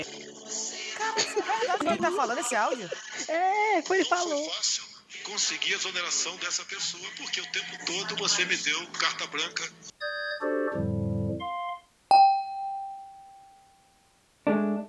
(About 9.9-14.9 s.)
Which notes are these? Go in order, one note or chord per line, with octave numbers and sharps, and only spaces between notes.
D5 D#6 G6 G#6
D4 F#4 G4 A4 C5 D5
F2 A2 D3 F3 G3
F5 C6
G5
G#3 A3 D4